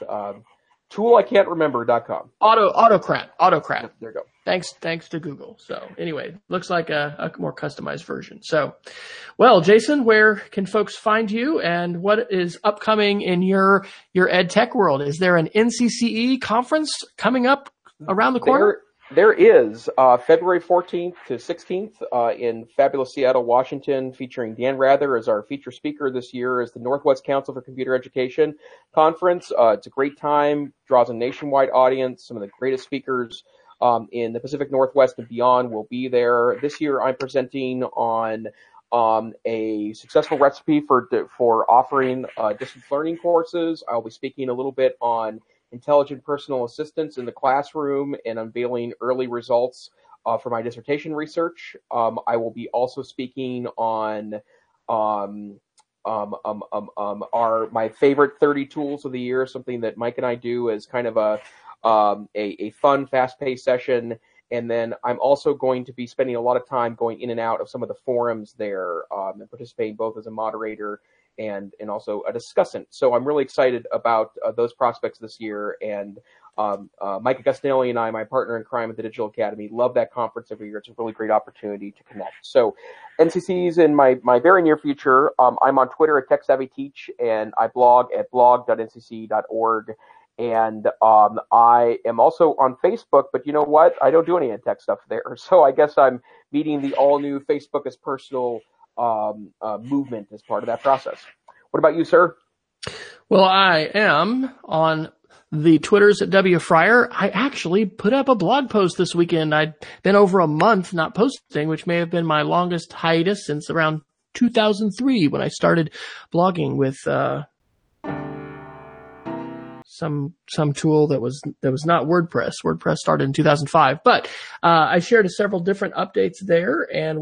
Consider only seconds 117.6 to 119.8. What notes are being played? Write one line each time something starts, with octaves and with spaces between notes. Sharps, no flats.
D2 C3 G3 D4
C3 E3 A#3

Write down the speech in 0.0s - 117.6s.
um, tool I can't remember.com. Auto autocrat autocrat. There you go. Thanks thanks to Google. So anyway, looks like a, a more customized version. So, well, Jason, where can folks find you, and what is upcoming in your your ed tech world? Is there an NCCE conference coming up around the corner? There, is uh, February 14th to 16th uh, in fabulous Seattle, Washington, featuring Dan Rather as our feature speaker this year as the Northwest Council for Computer Education conference. Uh, it's a great time, draws a nationwide audience. Some of the greatest speakers um, in the Pacific Northwest and beyond will be there. This year, I'm presenting on um, a successful recipe for for offering uh, distance learning courses. I'll be speaking a little bit on intelligent personal assistants in the classroom and unveiling early results uh, for my dissertation research. Um, I will be also speaking on um, um, um, um, um, are my favorite 30 tools of the year, something that Mike and I do as kind of a, a, a fun, fast paced session. And then I'm also going to be spending a lot of time going in and out of some of the forums there and participating both as a moderator and and also a discussant. So I'm really excited about uh, those prospects this year. And um, uh, Mike Agostinelli and I, my partner in crime at the Digital Academy, love that conference every year. It's a really great opportunity to connect. So NCC's in my my very near future. Um, I'm on Twitter at TechSavvyTeach, and I blog at blog.ncc.org. And um, I am also on Facebook, but you know what? I don't do any tech stuff there. So I guess I'm meeting the all new Facebook as personal um, uh, movement as part of that process. What about you, sir? Well, I am on the Twitters at W Fryer. I actually put up a blog post this weekend. I'd been over a month not posting, which may have been my longest hiatus since around 2003 when I started blogging with, uh,